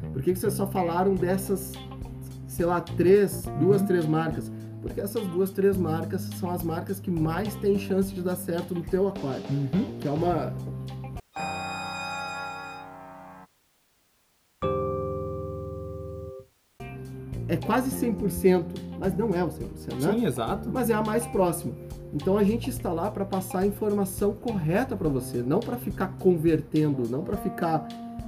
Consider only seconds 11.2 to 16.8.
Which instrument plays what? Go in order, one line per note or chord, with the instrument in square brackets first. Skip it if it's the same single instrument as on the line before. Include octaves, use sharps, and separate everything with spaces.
[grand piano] G#1 F#2 [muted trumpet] C#4 [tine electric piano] G5 [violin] D#6 D#7
[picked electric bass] E2 G#2 D3 [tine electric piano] G4 C5 D6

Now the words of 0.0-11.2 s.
Por que, que vocês só falaram dessas, sei lá, três, duas, três marcas? Porque essas duas, três marcas são as marcas que mais têm chance de dar certo no teu aquário. Uhum. Que é uma.